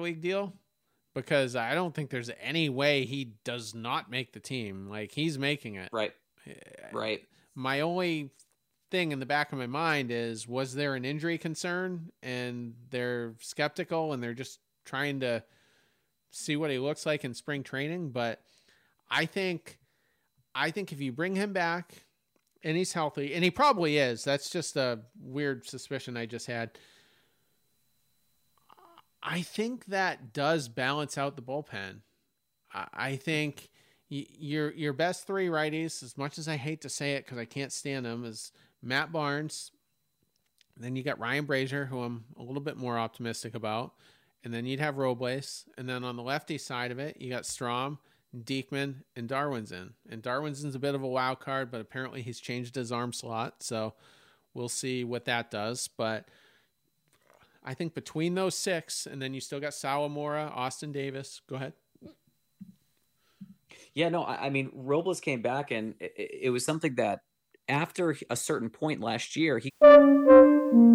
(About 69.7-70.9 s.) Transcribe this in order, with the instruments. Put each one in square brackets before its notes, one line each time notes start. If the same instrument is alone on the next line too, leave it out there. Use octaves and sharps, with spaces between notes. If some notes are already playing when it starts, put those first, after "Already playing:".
[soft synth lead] C#4 [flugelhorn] D5
[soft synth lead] D4 [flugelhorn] C5
[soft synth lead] A#3